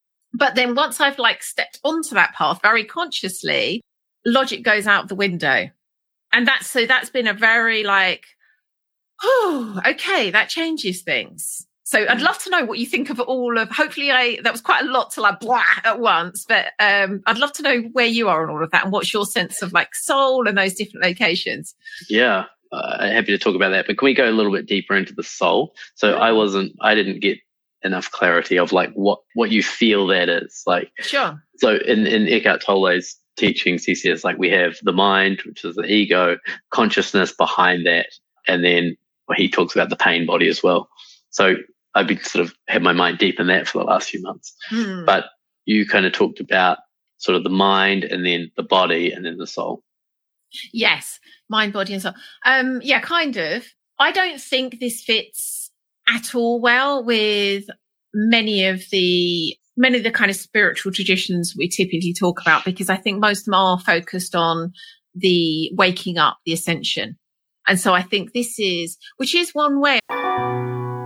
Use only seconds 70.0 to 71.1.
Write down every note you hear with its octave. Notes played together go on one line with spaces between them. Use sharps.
C#4 B4 G#5 A#5 D6 A6
F#4 B5
B2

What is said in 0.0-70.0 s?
But then once I've like stepped onto that path very consciously, logic goes out the window. And that's so that's been a very like, oh, okay, that changes things. So I'd love to know what you think of all of hopefully I that was quite a lot to like blah at once, but um I'd love to know where you are on all of that and what's your sense of like soul and those different locations. Yeah, uh, happy to talk about that. But can we go a little bit deeper into the soul? So I wasn't, I didn't get enough clarity of like what what you feel that is like. Sure. So in in Eckhart Tolle's teachings, he says like we have the mind, which is the ego, consciousness behind that, and then he talks about the pain body as well. So I've been sort of had my mind deep in that for the last few months. Hmm. But you kind of talked about sort of the mind and then the body and then the soul. Yes, mind, body, and soul. Um, yeah, kind of. I don't think this fits at all well with many of the many of the kind of spiritual traditions we typically talk about because I think most of them are focused on the waking up, the ascension. And so I think this is, which is one way.